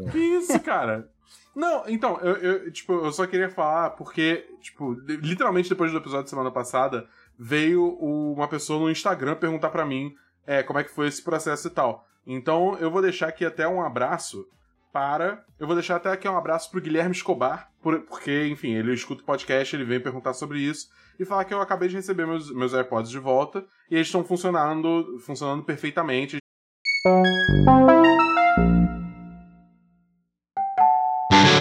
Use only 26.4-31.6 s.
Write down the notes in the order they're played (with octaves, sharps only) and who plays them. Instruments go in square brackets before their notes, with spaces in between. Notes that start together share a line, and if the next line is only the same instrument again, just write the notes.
[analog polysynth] C#7
F#3
G#6
G1
C4
E4
A#5
E6
F5
A#1
[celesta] G5
F#5 A5
[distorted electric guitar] G2 [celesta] F#4 A5 C7
[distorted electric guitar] D3 F#3 [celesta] G#6